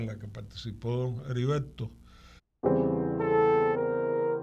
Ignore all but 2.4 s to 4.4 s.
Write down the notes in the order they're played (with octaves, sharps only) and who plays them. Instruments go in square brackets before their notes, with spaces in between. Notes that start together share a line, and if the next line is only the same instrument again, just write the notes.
[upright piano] E2 C#3 E3 G3 C4
[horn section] A4
A#4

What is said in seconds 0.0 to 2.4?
en la que participó don Heriberto,